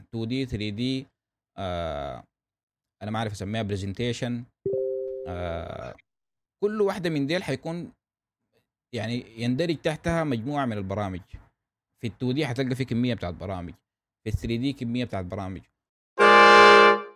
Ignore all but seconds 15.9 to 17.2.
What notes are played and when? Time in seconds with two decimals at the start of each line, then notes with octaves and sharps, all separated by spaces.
16.20 G#3 F4 G#4 A#4 C5 D5